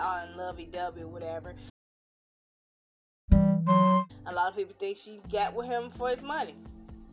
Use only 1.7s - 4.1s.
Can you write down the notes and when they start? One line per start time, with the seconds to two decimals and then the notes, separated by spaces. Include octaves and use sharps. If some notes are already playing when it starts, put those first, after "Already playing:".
3.32 E3 G3
3.67 F#3 C6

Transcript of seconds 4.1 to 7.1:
A lot of people think she got with him for his money,